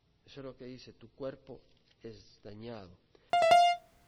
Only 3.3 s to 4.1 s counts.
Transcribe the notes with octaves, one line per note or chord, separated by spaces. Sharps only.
F5
E5
F5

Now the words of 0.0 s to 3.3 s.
Eso es lo que dice, tu cuerpo es dañado.